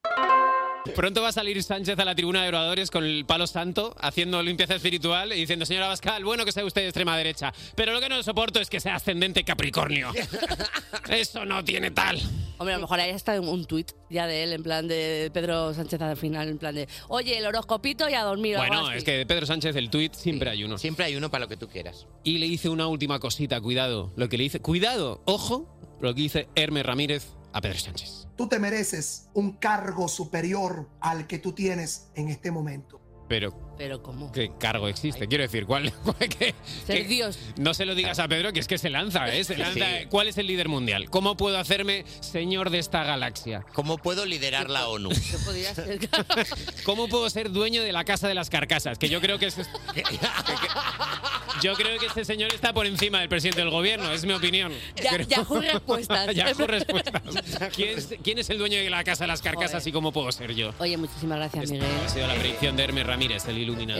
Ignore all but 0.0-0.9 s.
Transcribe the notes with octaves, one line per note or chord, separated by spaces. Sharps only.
E5
F5
C4
F#4
C5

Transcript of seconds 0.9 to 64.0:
Pronto va a salir Sánchez a la tribuna de oradores con el palo santo, haciendo limpieza espiritual y diciendo, señora Bascal, bueno que sea usted de extrema derecha, pero lo que no soporto es que sea ascendente Capricornio. Eso no tiene tal. Hombre, a lo mejor ahí está un, un tuit ya de él, en plan de Pedro Sánchez al final, en plan de, oye, el horoscopito y a dormir. Bueno, es que Pedro Sánchez el tuit siempre hay uno. Siempre hay uno para lo que tú quieras. Y le hice una última cosita, cuidado. Lo que le dice, cuidado, ojo, lo que dice Hermes Ramírez a Pedro Sánchez. Tú te mereces un cargo superior al que tú tienes en este momento. Pero, Pero ¿cómo? ¿qué cargo existe? Quiero decir, ¿cuál? cuál- qué- Ser qué- Dios. No se lo digas a Pedro, que es que se lanza, ¿eh? Se lanza. Sí. ¿Cuál es el líder mundial? ¿Cómo puedo hacerme señor de esta galaxia? ¿Cómo puedo liderar la ONU? ¿Qué podría ser? ¿Cómo puedo ser dueño de la casa de las carcasas? Que yo creo que es. yo creo que este señor está por encima del presidente del gobierno, es mi opinión. Ya- Creo- Yahoo Respuestas. Yahoo Respuestas. ¿Quién es, quién es el dueño de la casa de las carcasas Joder. y cómo puedo ser yo? Oye, muchísimas gracias, Miguel. Ha sido la predicción de Hermes Ramírez, el iluminado.